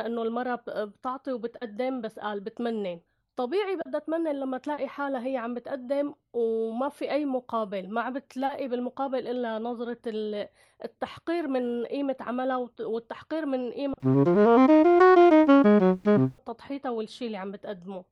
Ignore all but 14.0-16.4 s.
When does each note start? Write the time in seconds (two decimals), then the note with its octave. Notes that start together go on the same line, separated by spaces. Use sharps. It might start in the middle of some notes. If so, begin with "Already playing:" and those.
14.04 C3
14.14 C#3
14.25 F3
14.35 G#3
14.46 A#3
14.57 C4
14.68 D#4
14.84 F4
15.00 F#4
15.16 F4
15.31 D#4
15.48 C#4
15.64 G#3
15.80 F#3
16.06 G#3
16.17 C3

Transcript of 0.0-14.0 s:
إنه المرأة بتعطي وبتقدم بس قال بتمنن طبيعي بدها تمنن لما تلاقي حالها هي عم بتقدم وما في أي مقابل ما عم بتلاقي بالمقابل إلا نظرة ال- التحقير من قيمة عملها والت- والتحقير من قيمة